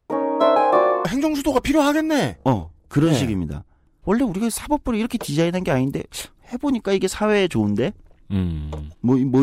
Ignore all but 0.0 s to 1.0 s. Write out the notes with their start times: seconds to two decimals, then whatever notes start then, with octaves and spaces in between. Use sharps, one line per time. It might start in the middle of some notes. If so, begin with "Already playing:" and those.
0.10 C#4 D#4 A#4
0.40 D4 C5 D5 E5
0.56 G5 G#5
0.72 F4 F#4 D5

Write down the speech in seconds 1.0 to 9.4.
행정 수도가 필요하겠네. 어 그런 네. 식입니다. 원래 우리가 사법부를 이렇게 디자인한 게 아닌데 해보니까 이게 사회에 좋은데 음. 뭐뭐